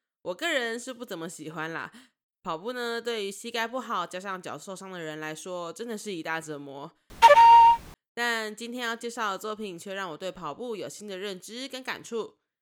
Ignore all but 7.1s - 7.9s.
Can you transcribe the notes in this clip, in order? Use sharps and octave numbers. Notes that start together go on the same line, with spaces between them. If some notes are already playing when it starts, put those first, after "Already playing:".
A#5
D5
A#5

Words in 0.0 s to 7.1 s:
我个人是不怎么喜欢啦。跑步呢，对于膝盖不好加上脚受伤的人来说，真的是一大折磨。